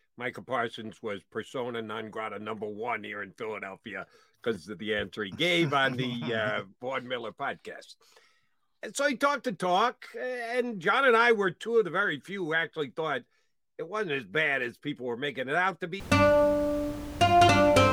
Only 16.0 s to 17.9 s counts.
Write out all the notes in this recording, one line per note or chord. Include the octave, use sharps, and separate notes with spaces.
D4
F4
F4
D4
C4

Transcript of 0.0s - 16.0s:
Micah Parsons was persona non grata number one here in Philadelphia because of the answer he gave on the uh, Von Miller podcast. And so he talked to talk, and John and I were two of the very few who actually thought it wasn't as bad as people were making it out to be.